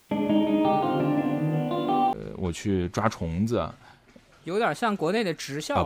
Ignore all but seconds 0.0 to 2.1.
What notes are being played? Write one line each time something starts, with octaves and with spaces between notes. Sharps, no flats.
G#3 D4
G#3 D#4
G#3 D#4
D3 G4
C4 F4
D3 D4
B3 D4
D#3
B3
B3 F4
B3 G4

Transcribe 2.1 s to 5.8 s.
我去抓虫子，有点像国内的职校啊？